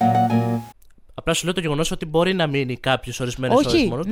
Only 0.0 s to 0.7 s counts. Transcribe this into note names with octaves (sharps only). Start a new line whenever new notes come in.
A#2 F#3 A#3 F#5
F#5
A#2 F#3 A#3 G#5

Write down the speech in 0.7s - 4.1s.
Απλά σου λέω το γεγονός ότι μπορεί να μείνει κάποιες ορισμένες Όχι, ώρες μόνος του.